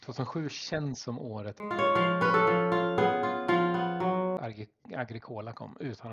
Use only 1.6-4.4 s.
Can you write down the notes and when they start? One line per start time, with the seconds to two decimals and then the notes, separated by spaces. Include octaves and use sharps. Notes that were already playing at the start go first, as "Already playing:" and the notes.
Already playing: G#3
1.71 F4
1.79 C#5
1.95 F3 F5
2.21 C#4 B4
2.34 A4
2.47 F3
2.72 F4
2.98 B3 G#4
3.23 F4
3.48 F3 F4
3.74 B3
4.00 F#3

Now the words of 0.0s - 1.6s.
2007 känns som året